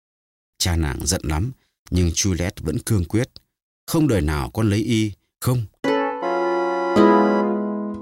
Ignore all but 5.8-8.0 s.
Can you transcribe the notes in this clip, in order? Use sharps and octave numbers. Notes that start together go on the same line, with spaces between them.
C#4 A4 B4
F#3 C#4 F4 B5
G#3 B3 E4 D#5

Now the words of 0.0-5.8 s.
Cha nàng giận lắm, nhưng Juliet vẫn cương quyết. Không đời nào con lấy y. Không,